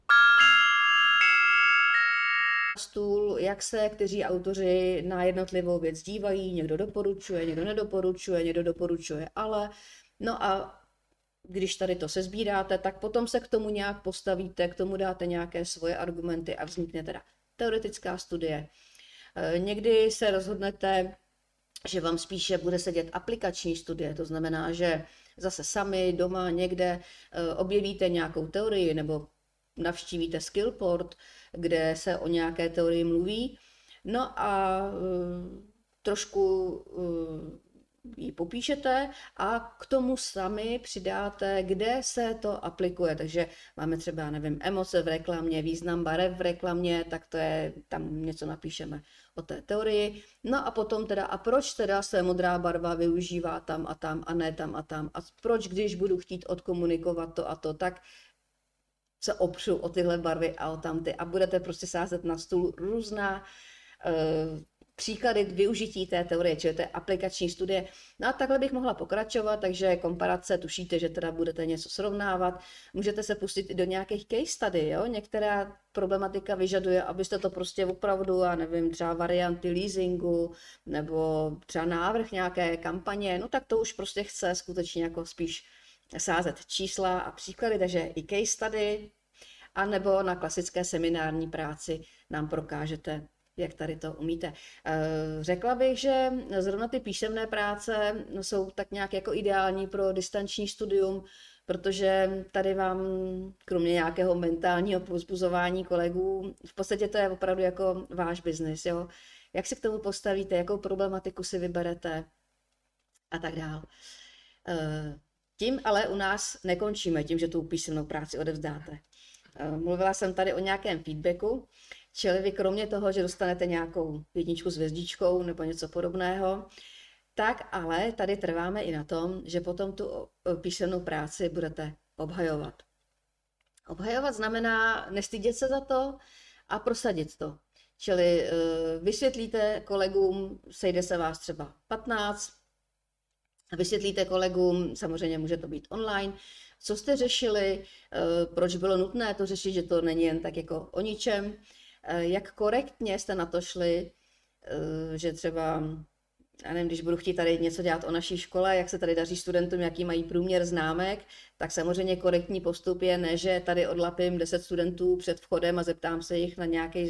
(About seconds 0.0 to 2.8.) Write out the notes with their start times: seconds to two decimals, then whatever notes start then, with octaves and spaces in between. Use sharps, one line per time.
0.09 D6 F6 G#6
0.38 E6 G#6 C7 F7
1.21 C7 C#7 E7
1.94 A#6